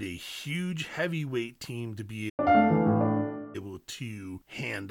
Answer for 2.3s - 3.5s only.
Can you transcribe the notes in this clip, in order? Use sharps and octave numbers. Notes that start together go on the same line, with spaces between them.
D4
F5
A3
E3
A2
D4